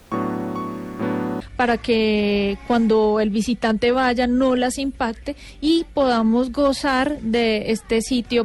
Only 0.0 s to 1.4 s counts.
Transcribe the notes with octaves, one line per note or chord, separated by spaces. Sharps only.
A2 F#3 B3 D4 C#6
C#6
A2 F#3 B3 D4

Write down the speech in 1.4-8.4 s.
para que cuando el visitante vaya no las impacte y podamos gozar de este sitio